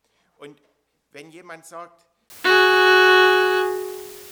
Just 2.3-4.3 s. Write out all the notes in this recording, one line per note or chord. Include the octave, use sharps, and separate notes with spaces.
F#4 G#4